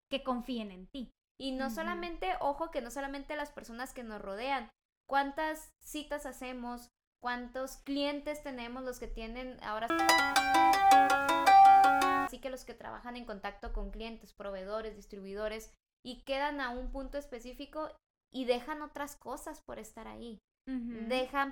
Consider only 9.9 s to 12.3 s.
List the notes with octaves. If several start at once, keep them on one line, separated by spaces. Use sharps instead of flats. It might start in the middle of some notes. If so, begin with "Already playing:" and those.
Already playing: E4
G4
B5
C#4
C#4 G5
E4
G4
C#4
C#4
E4
G4 G5
C#4
C#4
F#4